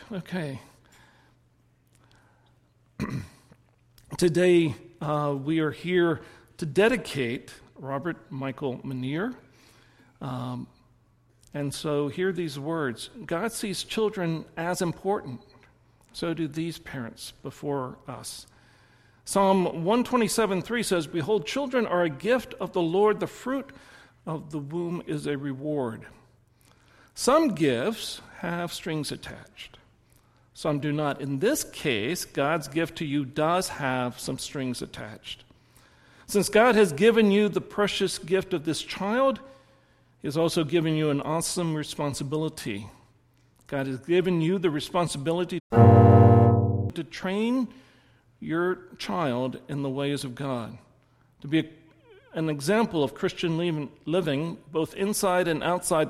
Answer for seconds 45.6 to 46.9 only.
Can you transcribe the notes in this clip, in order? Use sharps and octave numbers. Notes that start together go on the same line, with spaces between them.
G2 A#2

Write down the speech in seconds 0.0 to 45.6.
Okay. Today, uh, we are here to dedicate Robert Michael Manier. Um, and so, hear these words God sees children as important. So do these parents before us. Psalm 127 3 says, Behold, children are a gift of the Lord, the fruit of the womb is a reward. Some gifts have strings attached, some do not. In this case, God's gift to you does have some strings attached. Since God has given you the precious gift of this child, He has also given you an awesome responsibility. God has given you the responsibility